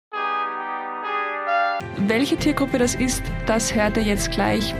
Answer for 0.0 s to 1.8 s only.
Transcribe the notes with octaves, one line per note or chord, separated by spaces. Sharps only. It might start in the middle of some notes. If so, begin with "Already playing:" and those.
G3 B3 D#4 G4 G#4
G4
G3 D4 G4 G#4
F5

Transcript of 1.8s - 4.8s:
welche Tiergruppe das ist, das hört ihr jetzt gleich.